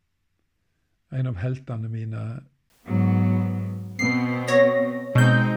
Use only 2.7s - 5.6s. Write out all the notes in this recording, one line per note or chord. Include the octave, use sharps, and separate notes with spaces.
G#2 F#3 B3
B2 B3 C4 C7
C#5 A#6
B2 G#3 C4 D#4 G6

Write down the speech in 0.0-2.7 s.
En av heltene mine